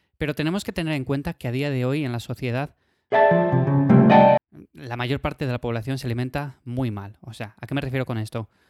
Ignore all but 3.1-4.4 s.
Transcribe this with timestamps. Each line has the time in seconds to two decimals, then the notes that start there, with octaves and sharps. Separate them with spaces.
3.12 G#4 D5 E5 G5 A5
3.31 F3
3.52 C3
3.67 C#3
3.89 C3 F3 G3 A3 A#3
4.10 D5 D#5 F#5 G5 A5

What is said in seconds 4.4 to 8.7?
la mayor parte de la población se alimenta muy mal. O sea, ¿a qué me refiero con esto?